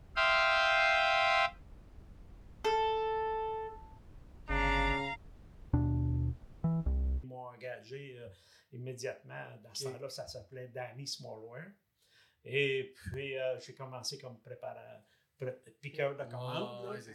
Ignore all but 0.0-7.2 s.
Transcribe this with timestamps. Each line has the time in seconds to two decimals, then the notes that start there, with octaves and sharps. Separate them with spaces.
0.16 E5 F5 G5 C6 D#6
2.65 A4
4.49 G1 C#3 D4 F5 A#5
5.73 D#2 B2 D4
6.64 E3
6.86 C2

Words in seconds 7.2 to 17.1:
m'ont engagé euh, immédiatement. Dans ce temps-là, ça s'appelait Danny Smallware. Et puis, euh, j'ai commencé comme préparateur, piqueur de commande. Là. ouais, c'est